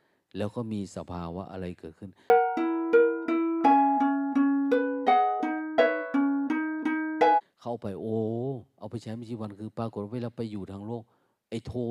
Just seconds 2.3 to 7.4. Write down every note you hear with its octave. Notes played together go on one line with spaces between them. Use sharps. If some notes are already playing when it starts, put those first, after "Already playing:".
Already playing: A#4 F#5 A#5
E4
A#4
E4
C#4 E5 G#5
C#4
C#4
B4
G#4 D#5 F#5
D#4
B4 C#5 E5
C#4
D#4
D#4
B4 E5 G#5